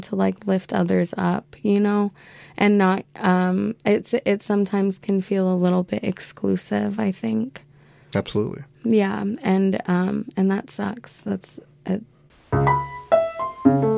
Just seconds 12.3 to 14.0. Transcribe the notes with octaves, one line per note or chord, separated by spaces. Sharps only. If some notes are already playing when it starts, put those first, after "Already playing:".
C#2
B5
E5
C6
C#3
A3